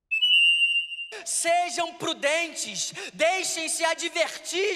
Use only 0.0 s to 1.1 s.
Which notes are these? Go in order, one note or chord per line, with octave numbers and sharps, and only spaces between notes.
E7
F#7
F7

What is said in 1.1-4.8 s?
sejam prudentes, deixem-se advertir,